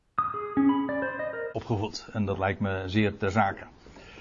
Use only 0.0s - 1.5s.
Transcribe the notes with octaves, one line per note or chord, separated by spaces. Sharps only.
D#6
G#4
C#4
B5
D5
C5
D#5
A#4